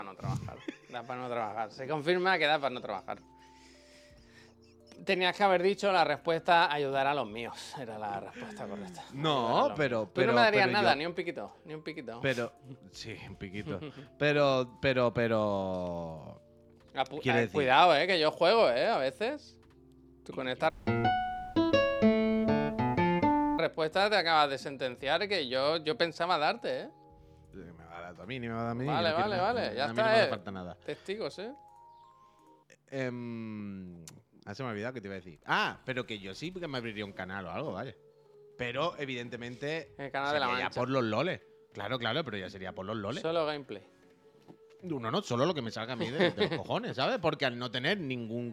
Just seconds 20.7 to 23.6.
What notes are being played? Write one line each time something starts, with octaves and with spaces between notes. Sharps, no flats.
A#2
F#5
E4
C#5
A3
D3
B2
F3
D4